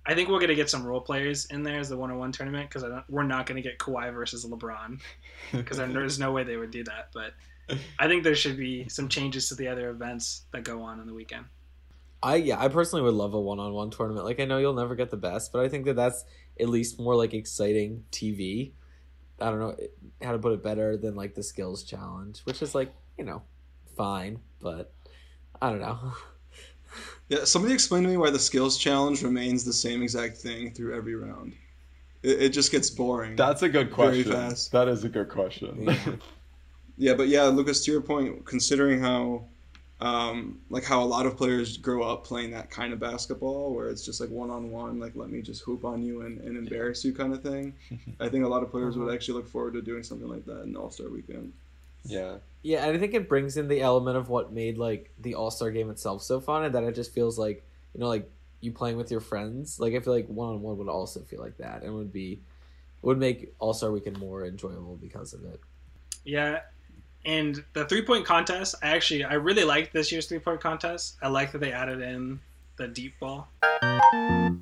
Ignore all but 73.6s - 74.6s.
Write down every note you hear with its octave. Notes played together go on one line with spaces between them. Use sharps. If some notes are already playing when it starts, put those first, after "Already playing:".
A#4 D#5 F5 G5 F6 G#6
B2 D5 A#5 G6
C5 G#5 A#5
A#3 A5
F2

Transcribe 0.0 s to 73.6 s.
I think we're going to get some role players in there as the one-on-one tournament because we're not going to get Kawhi versus LeBron because there's no way they would do that. But I think there should be some changes to the other events that go on on the weekend. I yeah, I personally would love a one-on-one tournament. Like I know you'll never get the best, but I think that that's at least more like exciting TV. I don't know how to put it better than like the skills challenge, which is like you know fine, but I don't know. yeah, somebody explain to me why the skills challenge remains the same exact thing through every round. It, it just gets boring. That's a good question. Very question. fast. That is a good question. Yeah. Yeah, but yeah, Lucas, to your point, considering how, um, like how a lot of players grow up playing that kind of basketball, where it's just like one on one, like let me just hoop on you and, and embarrass you kind of thing. I think a lot of players would actually look forward to doing something like that in All Star Weekend. Yeah. Yeah, and I think it brings in the element of what made like the All Star game itself so fun, and that it just feels like you know, like you playing with your friends. Like I feel like one on one would also feel like that, and would be would make All Star Weekend more enjoyable because of it. Yeah, and the three point contest, I actually I really liked this year's three point contest. I like that they added in the deep ball.